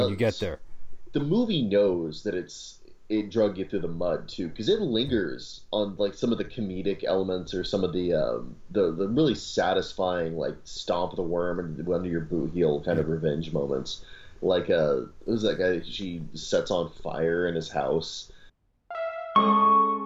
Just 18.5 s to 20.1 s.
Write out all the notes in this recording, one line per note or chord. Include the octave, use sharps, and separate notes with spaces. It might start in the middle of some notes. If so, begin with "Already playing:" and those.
E5 F5
G#3 C#4 A4 C#6 D#6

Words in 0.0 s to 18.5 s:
when you get there. The movie knows that it's it drug you through the mud too because it lingers on like some of the comedic elements or some of the um, the the really satisfying like stomp the worm and under your boot heel kind of revenge moments. Like uh, it was that guy she sets on fire in his house